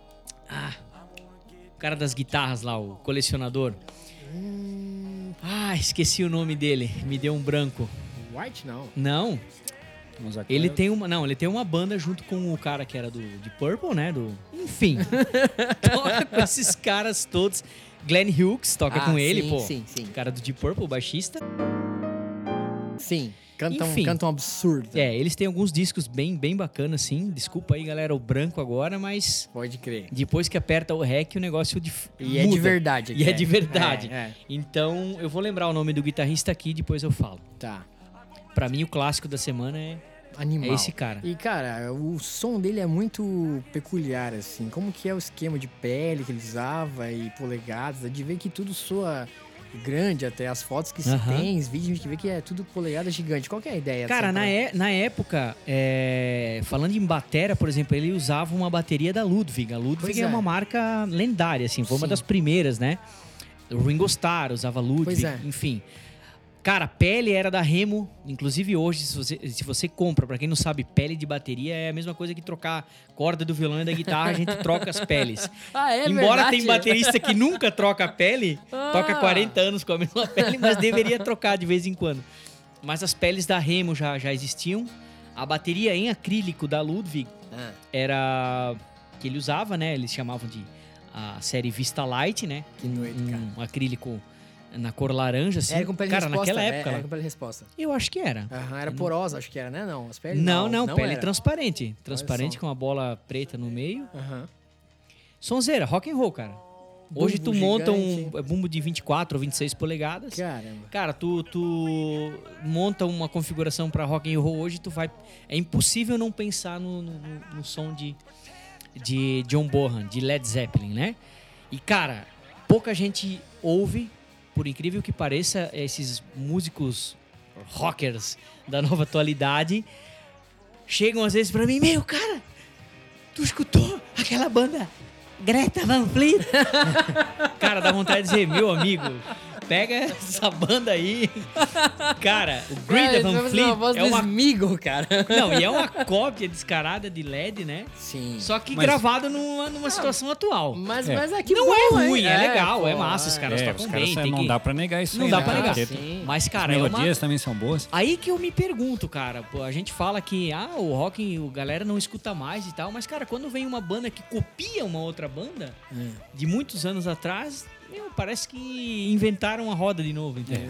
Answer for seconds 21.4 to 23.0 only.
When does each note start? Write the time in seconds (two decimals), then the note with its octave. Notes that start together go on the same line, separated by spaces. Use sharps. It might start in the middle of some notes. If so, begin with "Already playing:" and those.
Already playing: G#2 F3 A#3 D5
21.59 G#2 F3 A#3 D4 D5
22.03 D#5
22.46 A#2 F3 G#3 D4 G5